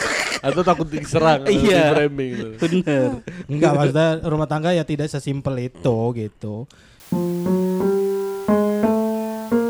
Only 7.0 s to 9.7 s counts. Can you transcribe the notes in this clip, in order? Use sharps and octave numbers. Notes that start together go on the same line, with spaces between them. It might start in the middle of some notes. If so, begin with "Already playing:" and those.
F3
F#3
G3
G#3
A3
A#3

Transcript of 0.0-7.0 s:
Atau takut diserang, Iya. di framing gitu. Bener. enggak maksudnya rumah tangga ya tidak sesimpel itu gitu.